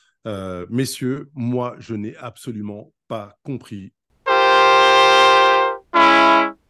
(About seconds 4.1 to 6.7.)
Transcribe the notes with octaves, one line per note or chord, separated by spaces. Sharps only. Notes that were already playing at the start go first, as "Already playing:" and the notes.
F4 G4 A#4 C5
G#3 C#4 E4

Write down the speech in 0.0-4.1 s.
Messieurs, moi, je n'ai absolument pas compris